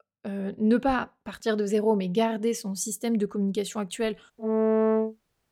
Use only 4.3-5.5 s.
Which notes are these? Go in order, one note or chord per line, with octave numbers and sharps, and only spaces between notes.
A3